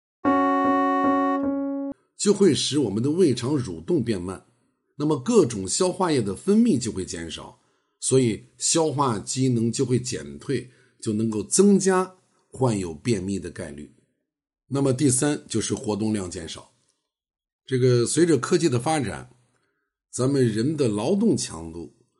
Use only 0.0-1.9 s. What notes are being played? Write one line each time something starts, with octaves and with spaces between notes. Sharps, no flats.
C#4 F#4
C#4
C#4
C#4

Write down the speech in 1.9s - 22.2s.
就会使我们的胃肠蠕动变慢，那么各种消化液的分泌就会减少，所以消化机能就会减退，就能够增加患有便秘的概率。那么第三就是活动量减少，这个随着科技的发展，咱们人的劳动强度